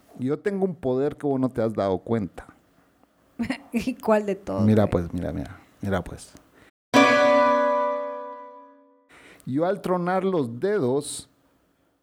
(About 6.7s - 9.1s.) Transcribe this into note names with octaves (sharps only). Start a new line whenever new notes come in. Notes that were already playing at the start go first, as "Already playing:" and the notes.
B3 C#4 B4 D5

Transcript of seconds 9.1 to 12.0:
Yo al tronar los dedos,